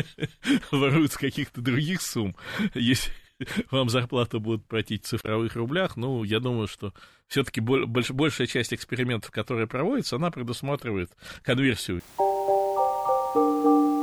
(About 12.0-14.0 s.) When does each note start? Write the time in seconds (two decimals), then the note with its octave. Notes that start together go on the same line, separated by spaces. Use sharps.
12.19 G4 D5 G5 A#5
12.48 G4 D5 G5 A#5
12.76 C5 G5 A#5 D6
13.05 C5 G5 A#5 D6
13.35 D4 A#4 G5 D6
13.64 D4 A#4 G5 D6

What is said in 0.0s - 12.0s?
воруют с каких-то других сумм. Если вам зарплату будут платить в цифровых рублях, ну, я думаю, что все-таки больш, большая часть экспериментов, которые проводятся, она предусматривает конверсию.